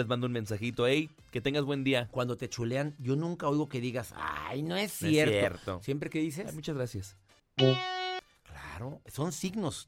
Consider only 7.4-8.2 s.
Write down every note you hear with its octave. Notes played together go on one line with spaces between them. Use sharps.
C3 F#4